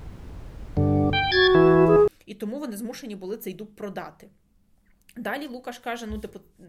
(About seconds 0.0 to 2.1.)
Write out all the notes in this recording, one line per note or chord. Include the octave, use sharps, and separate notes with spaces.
G2 D3
G5
F#4 G#6 A6
E3 E4
G#4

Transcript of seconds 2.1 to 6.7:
і тому вони змушені були цей дуб продати. Далі Лукаш каже, ну, типу,